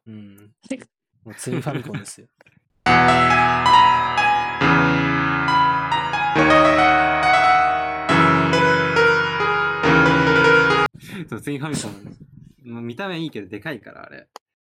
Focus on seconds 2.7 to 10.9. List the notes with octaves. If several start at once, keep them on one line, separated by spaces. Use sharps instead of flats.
E2 B2 F#5
E5
G#5
B5
A#5
G#5
E2 C#3 E3
B5
A#5
G#5
D#2 D#3 C#5
D#5
E5
F#5
F#5
E5
F#5
F#2 C#3 E3 E5
B4
A#4
G#4
D#2 C#3 E3 A#4
B4
A#4
B4
A#4
G#4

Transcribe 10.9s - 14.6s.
そう、ツインファミコン、もう見た目いいけどでかいから、あれ。